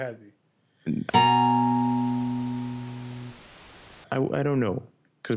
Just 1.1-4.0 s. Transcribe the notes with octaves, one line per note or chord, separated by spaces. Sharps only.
B2 G#5 A#5